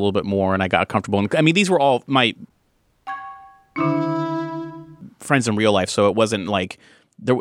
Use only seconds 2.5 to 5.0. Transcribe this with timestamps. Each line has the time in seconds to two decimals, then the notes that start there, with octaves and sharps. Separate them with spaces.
3.07 G5 C#6 G#6
3.76 D3 D#3 D4 E4